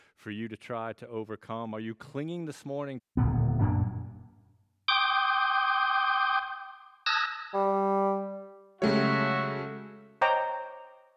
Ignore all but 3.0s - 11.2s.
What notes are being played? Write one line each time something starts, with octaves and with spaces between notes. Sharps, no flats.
D#1 A#2 D3 B3
F#2 A#2 A#3 D4
G5 C6 D6 D#6 G6
A5 D#6 E6 F#6 G#6 A#6
G3
C#3 F#3 G#3 A3 F#4 G4 C#5 E5
C5 C#5 D#5 G5 A#5 D6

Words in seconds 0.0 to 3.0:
for you to try to overcome? Are you clinging this morning